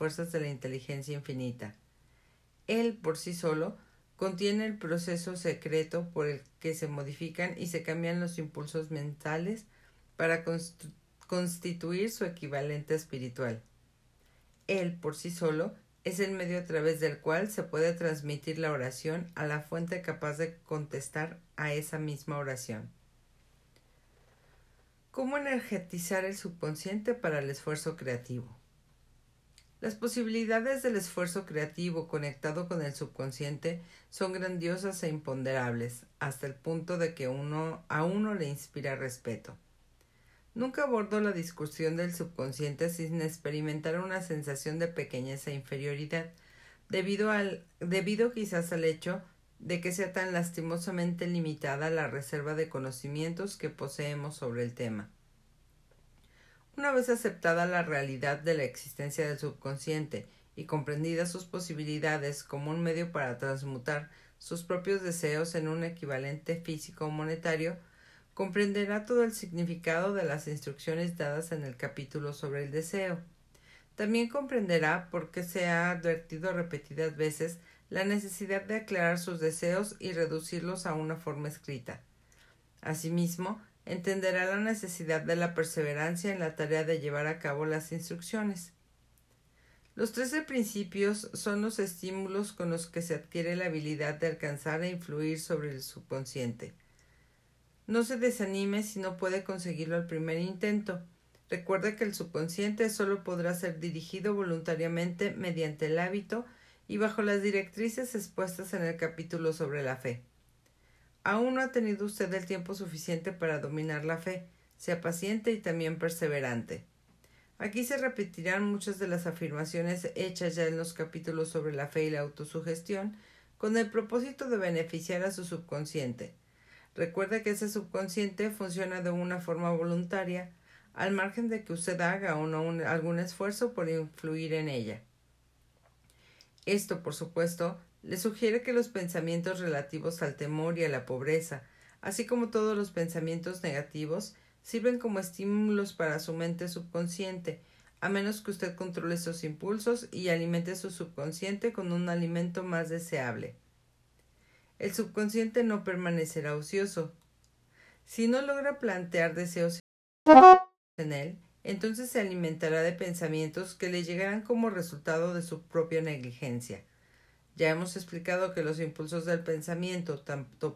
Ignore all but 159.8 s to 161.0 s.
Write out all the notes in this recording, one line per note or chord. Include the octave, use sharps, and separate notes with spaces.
D#4
C4
F#4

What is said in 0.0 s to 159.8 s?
fuerzas de la inteligencia infinita. Él por sí solo Contiene el proceso secreto por el que se modifican y se cambian los impulsos mentales para constituir su equivalente espiritual. Él, por sí solo, es el medio a través del cual se puede transmitir la oración a la fuente capaz de contestar a esa misma oración. ¿Cómo energetizar el subconsciente para el esfuerzo creativo? Las posibilidades del esfuerzo creativo conectado con el subconsciente son grandiosas e imponderables, hasta el punto de que uno, a uno le inspira respeto. Nunca abordo la discusión del subconsciente sin experimentar una sensación de pequeñez e inferioridad, debido, al, debido quizás al hecho de que sea tan lastimosamente limitada la reserva de conocimientos que poseemos sobre el tema. Una vez aceptada la realidad de la existencia del subconsciente y comprendidas sus posibilidades como un medio para transmutar sus propios deseos en un equivalente físico o monetario, comprenderá todo el significado de las instrucciones dadas en el capítulo sobre el deseo. También comprenderá por qué se ha advertido repetidas veces la necesidad de aclarar sus deseos y reducirlos a una forma escrita. Asimismo, entenderá la necesidad de la perseverancia en la tarea de llevar a cabo las instrucciones. Los trece principios son los estímulos con los que se adquiere la habilidad de alcanzar e influir sobre el subconsciente. No se desanime si no puede conseguirlo al primer intento. Recuerde que el subconsciente solo podrá ser dirigido voluntariamente mediante el hábito y bajo las directrices expuestas en el capítulo sobre la fe. Aún no ha tenido usted el tiempo suficiente para dominar la fe. Sea paciente y también perseverante. Aquí se repetirán muchas de las afirmaciones hechas ya en los capítulos sobre la fe y la autosugestión, con el propósito de beneficiar a su subconsciente. Recuerde que ese subconsciente funciona de una forma voluntaria, al margen de que usted haga o no algún esfuerzo por influir en ella. Esto, por supuesto, le sugiere que los pensamientos relativos al temor y a la pobreza, así como todos los pensamientos negativos, sirven como estímulos para su mente subconsciente, a menos que usted controle sus impulsos y alimente su subconsciente con un alimento más deseable. El subconsciente no permanecerá ocioso. Si no logra plantear deseos